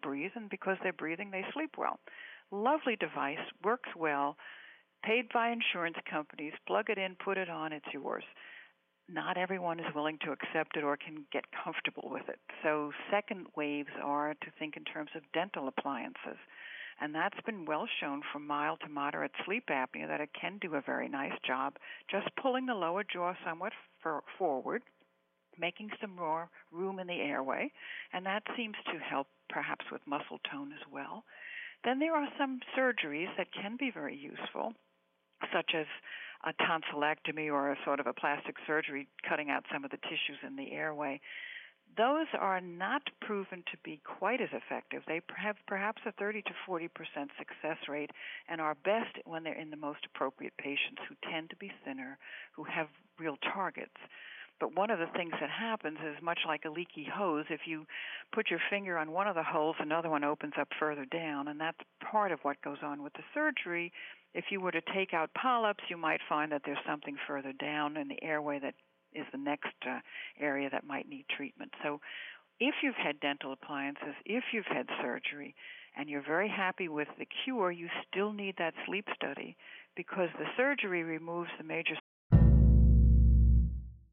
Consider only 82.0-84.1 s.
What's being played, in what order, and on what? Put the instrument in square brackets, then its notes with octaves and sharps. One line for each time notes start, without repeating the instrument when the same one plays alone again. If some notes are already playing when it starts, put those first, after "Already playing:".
[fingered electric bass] B1 A2 C#3 E3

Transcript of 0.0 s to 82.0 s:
breathe, and because they're breathing, they sleep well. Lovely device, works well, paid by insurance companies. Plug it in, put it on, it's yours. Not everyone is willing to accept it or can get comfortable with it. So, second waves are to think in terms of dental appliances. And that's been well shown from mild to moderate sleep apnea that it can do a very nice job just pulling the lower jaw somewhat forward, making some more room in the airway, and that seems to help perhaps with muscle tone as well. Then there are some surgeries that can be very useful, such as a tonsillectomy or a sort of a plastic surgery cutting out some of the tissues in the airway. Those are not proven to be quite as effective. They have perhaps a 30 to 40 percent success rate and are best when they're in the most appropriate patients who tend to be thinner, who have real targets. But one of the things that happens is much like a leaky hose, if you put your finger on one of the holes, another one opens up further down, and that's part of what goes on with the surgery. If you were to take out polyps, you might find that there's something further down in the airway that is the next uh, area that might need treatment. So if you've had dental appliances, if you've had surgery, and you're very happy with the cure, you still need that sleep study because the surgery removes the major